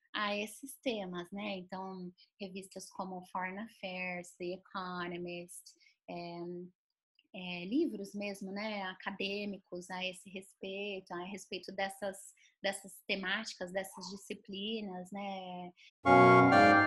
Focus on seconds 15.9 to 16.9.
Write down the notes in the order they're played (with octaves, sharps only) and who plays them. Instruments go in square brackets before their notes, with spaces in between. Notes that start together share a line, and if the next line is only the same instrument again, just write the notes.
[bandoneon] F#2 B2 C#4 F5 C#6
G#2 D5 F5 G5 F6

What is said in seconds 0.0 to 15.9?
a esses temas, né? Então, revistas como Foreign Affairs, The Economist, é, livros mesmo, né, acadêmicos a esse respeito, a respeito dessas, dessas temáticas, dessas disciplinas, né,